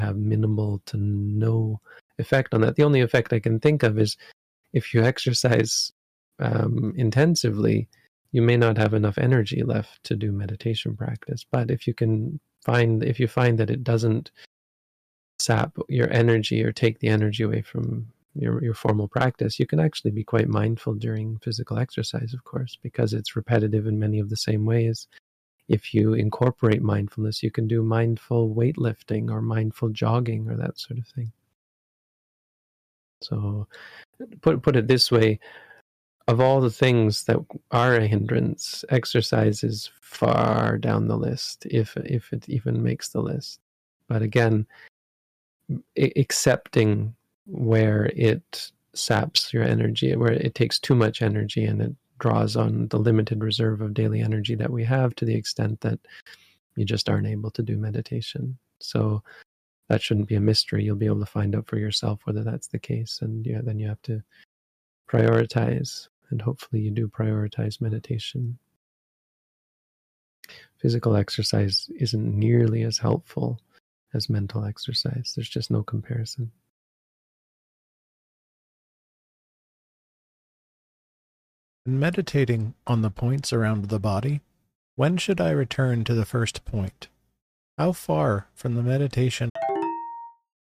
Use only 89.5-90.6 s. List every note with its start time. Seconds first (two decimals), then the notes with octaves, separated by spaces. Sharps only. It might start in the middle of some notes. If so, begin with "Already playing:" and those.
89.55 E5
89.62 G5
89.69 G4
89.76 E4
89.82 A#5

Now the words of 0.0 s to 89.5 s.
have minimal to no effect on that. The only effect I can think of is if you exercise um, intensively, you may not have enough energy left to do meditation practice. But if you can find if you find that it doesn't sap your energy or take the energy away from your, your formal practice, you can actually be quite mindful during physical exercise, of course, because it's repetitive in many of the same ways. If you incorporate mindfulness, you can do mindful weightlifting or mindful jogging or that sort of thing. So, put put it this way: of all the things that are a hindrance, exercise is far down the list, if if it even makes the list. But again, I- accepting where it saps your energy, where it takes too much energy and it draws on the limited reserve of daily energy that we have to the extent that you just aren't able to do meditation. So that shouldn't be a mystery. You'll be able to find out for yourself whether that's the case, and yeah, then you have to prioritize and hopefully you do prioritize meditation. Physical exercise isn't nearly as helpful as mental exercise. There's just no comparison. In meditating on the points around the body, when should I return to the first point? How far from the meditation